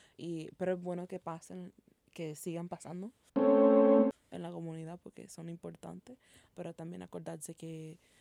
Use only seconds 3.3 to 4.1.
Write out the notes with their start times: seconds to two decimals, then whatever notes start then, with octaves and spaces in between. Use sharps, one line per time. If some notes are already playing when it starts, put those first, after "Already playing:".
3.36 A3 C4 C#4